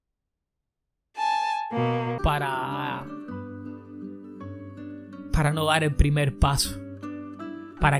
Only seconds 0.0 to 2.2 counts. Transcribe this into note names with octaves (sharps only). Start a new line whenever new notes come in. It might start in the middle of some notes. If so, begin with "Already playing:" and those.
G#5 A5
B2 A#3